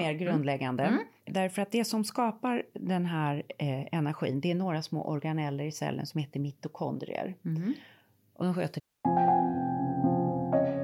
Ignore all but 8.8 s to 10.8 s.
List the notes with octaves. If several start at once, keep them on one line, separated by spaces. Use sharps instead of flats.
F3 G#5
G5
F2 F#5 G#5
F1
C#3
F3
F2
C#3 C#5 D#5